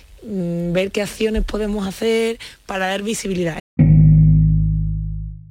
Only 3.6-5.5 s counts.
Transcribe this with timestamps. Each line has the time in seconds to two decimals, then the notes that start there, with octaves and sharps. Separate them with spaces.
3.79 G#1 D#3 B3